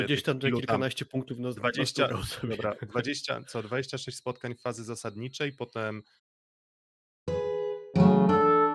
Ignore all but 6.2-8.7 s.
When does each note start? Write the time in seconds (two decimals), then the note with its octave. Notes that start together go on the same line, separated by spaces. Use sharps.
7.28 G#4 B4
7.95 C#3 F#3 A3
8.29 D4 A4